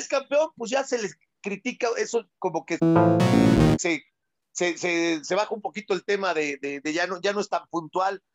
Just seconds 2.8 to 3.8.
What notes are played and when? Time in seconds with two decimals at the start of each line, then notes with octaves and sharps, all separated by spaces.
2.81 E3
2.96 A2 F3
3.20 B2 F#3
3.32 A1
3.56 A#1 D#2 D#3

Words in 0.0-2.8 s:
es campeón, pues ya se les critica eso como que